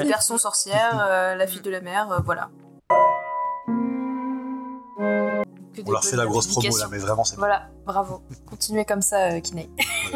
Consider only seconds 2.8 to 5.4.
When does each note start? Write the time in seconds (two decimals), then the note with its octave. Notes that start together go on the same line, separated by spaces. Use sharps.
2.90 C#5 D#5 F5 B5
3.68 A#3 C4
4.98 G#3 C5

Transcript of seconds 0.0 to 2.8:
version sorcière, euh, la fille de la mer, euh, voilà.